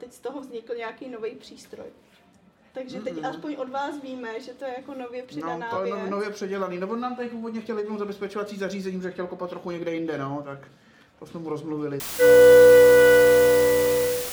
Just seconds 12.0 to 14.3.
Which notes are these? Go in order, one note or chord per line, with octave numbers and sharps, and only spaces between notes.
D#2 C#3 D4 B4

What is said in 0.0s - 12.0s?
teď z toho vznikl nějaký nový přístroj. Takže teď Mhm. aspoň od vás víme, že to je jako nově přidaná No, to je věc. no, nově předělaný. No, on nám tady původně chtěl jednou zabezpečovací zařízení, že chtěl kopat trochu někde jinde, no, tak to jsme mu rozmluvili